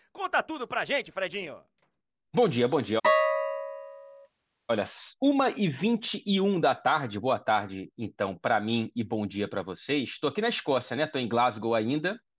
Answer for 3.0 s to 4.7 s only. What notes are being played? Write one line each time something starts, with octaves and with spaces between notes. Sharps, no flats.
C#5 D#5 B5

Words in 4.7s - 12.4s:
Olha, 1h21 da tarde, boa tarde, então, para mim e bom dia para vocês. Estou aqui na Escócia, né? Estou em Glasgow ainda.